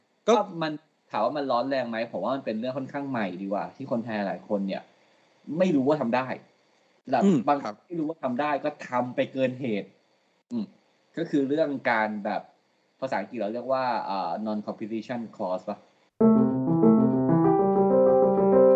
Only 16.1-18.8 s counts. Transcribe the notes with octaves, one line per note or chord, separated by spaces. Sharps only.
A3
C3
C3
E3
A3
C3
C3
E3
G4
G3
G3
C4
G4
G3
G3
C4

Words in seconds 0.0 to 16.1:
ก็ก็มันถามว่ามันร้อนแรงไหมผมว่ามันเป็นเรื่องค่อนข้างใหม่ดีกว่า ที่คนไทยหลายคนเนี่ยไม่รู้ว่าทำได้แบบอืมบางครับที่รู้ว่าทำได้ก็ทำไปเกินเหตุอืมก็คือเรื่องการแบบ ภาษาอังกฤษเราเรียกว่าอ่า non competition clause ป่ะ